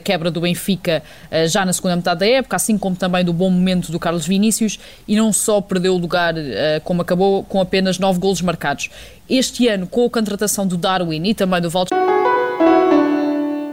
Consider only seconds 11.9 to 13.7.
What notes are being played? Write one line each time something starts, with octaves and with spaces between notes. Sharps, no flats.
F#4
G#4
B4
E4
F#4
D4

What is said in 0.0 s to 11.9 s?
quebra do Benfica uh, já na segunda metade da época, assim como também do bom momento do Carlos Vinícius e não só perdeu o lugar uh, como acabou com apenas 9 golos marcados. Este ano, com a contratação do Darwin e também do Walt